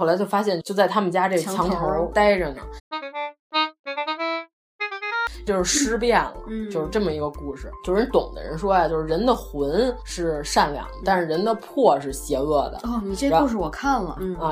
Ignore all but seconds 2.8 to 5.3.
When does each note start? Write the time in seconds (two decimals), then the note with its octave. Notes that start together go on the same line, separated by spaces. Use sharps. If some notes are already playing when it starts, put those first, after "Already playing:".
2.92 D#4
3.02 C#4
3.13 D4
3.54 D#4
3.86 C#4
3.97 D4
4.07 D#4
4.18 E4
4.80 G#4
4.91 G4
5.02 G#4
5.12 A#4